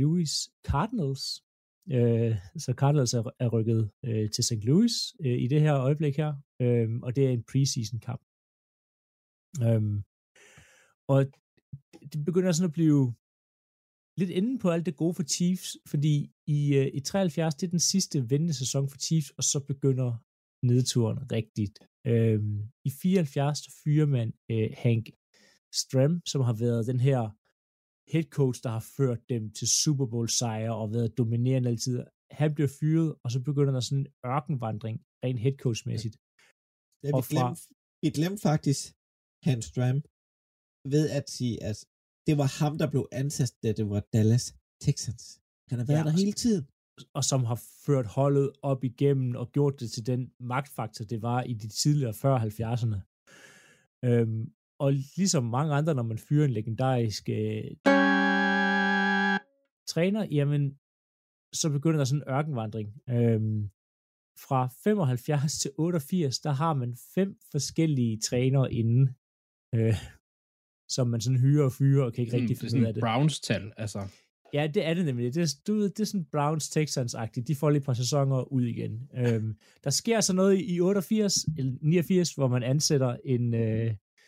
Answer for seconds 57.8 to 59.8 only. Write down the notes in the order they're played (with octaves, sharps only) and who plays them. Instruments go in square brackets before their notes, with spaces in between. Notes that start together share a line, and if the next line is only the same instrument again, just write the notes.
[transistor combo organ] G3 G#5 [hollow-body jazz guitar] C#4 C#5